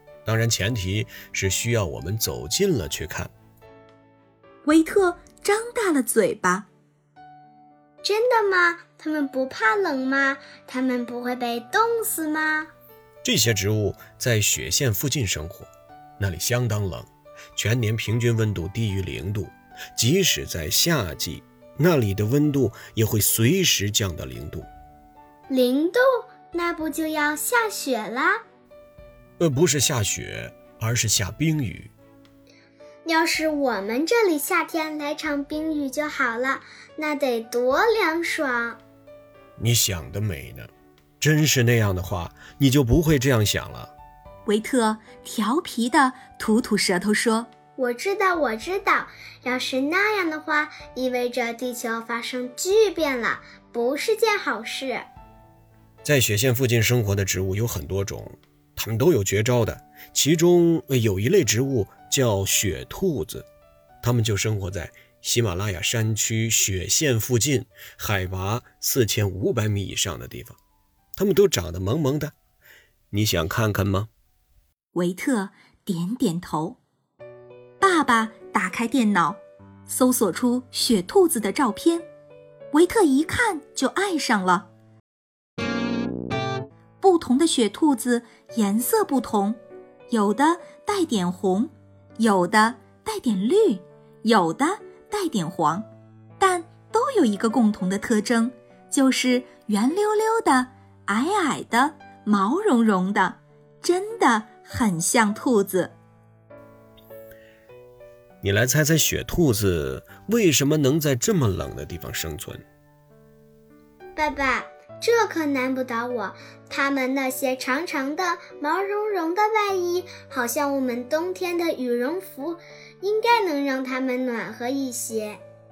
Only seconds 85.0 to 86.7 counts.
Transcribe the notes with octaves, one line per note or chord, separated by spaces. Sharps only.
B1 A#3 C4 C#4 C#5
A2 C3 G4 A4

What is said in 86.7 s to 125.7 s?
不同的雪兔子颜色不同。有的带点红，有的带点绿，有的带点黄，但都有一个共同的特征，就是圆溜溜的、矮矮的、毛茸茸的，真的很像兔子。你来猜猜，雪兔子为什么能在这么冷的地方生存？爸爸。这可难不倒我，它们那些长长的、毛茸茸的外衣，好像我们冬天的羽绒服，应该能让它们暖和一些。